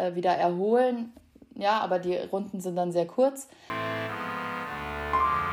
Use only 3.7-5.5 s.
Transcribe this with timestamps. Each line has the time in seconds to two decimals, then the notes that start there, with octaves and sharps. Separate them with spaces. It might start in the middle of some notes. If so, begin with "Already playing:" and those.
Already playing: A2 E3 A3 C4 E4 C6
4.06 G#2 F3 B3
4.63 D2 D3 A3
5.13 C6
5.20 F2 D3 F3 G#3 D6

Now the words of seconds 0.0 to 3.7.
äh, wieder erholen. Ja, aber die Runden sind dann sehr kurz.